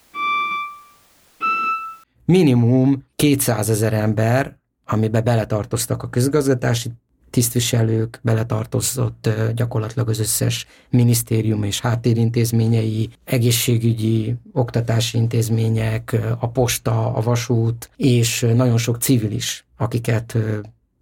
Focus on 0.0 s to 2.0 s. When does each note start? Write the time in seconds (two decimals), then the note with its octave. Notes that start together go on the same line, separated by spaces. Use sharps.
0.16 D6
1.42 E6